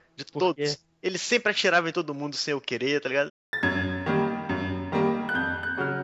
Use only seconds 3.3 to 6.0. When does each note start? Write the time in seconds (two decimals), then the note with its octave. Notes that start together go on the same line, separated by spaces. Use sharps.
3.53 A6
3.63 F#2 G#6
4.06 D#3 G3 A#3
4.49 F#2
4.92 D#3 G3 A#3
5.29 F#6
5.34 F2 G6
5.63 F#6
5.78 C#3 F#3 F6